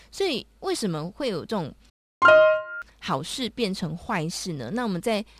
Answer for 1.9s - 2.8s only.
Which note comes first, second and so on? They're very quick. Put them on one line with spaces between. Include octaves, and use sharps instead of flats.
C6 F6 D#5